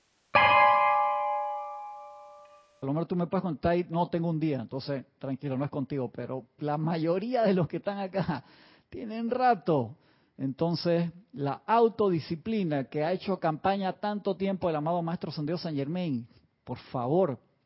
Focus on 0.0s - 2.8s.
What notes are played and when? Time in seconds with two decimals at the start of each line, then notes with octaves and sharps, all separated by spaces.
0.35 D5 G#5 B5 C6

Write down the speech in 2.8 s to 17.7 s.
A lo mejor tú me puedes contar, no tengo un día, entonces tranquilo, no es contigo, pero la mayoría de los que están acá tienen rato. Entonces, la autodisciplina que ha hecho campaña tanto tiempo el amado Maestro Dios San Germain, por favor,